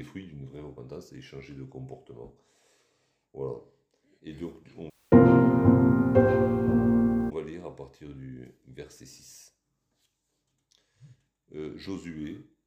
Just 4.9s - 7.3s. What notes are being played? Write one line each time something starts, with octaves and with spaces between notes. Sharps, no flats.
C2 A#2 F3 F4 A#4
C2 A#2 F3
A#1 A#2 A#3 G4 C5
A#1 A#2 A#3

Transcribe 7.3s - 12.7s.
va lire à partir du verset 6. Euh, Josué